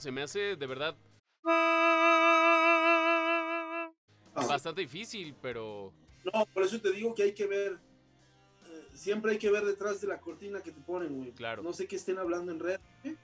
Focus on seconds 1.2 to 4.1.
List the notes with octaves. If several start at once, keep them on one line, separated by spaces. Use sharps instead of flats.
E4 D#6